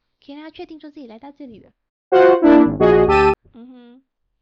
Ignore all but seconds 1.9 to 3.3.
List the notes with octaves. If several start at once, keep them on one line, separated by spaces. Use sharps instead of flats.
F4 F#4 C5 F#5
A#3 D4 E4
G#1
A#1 F#4 G#4 D#5
D2 G4 A5 E6 D#7